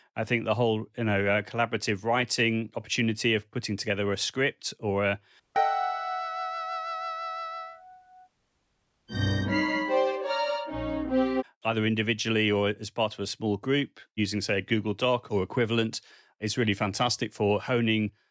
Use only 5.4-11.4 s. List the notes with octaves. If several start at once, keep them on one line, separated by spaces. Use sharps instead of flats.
A4 D#5 E5 F#5 G5
C2 G2 B2 G6 A#6
D#4 C#5 B5 F6 C7
G4 C5 D5
C#5 D5 A#5 F6
A#1 C#4 D#4
C4 G4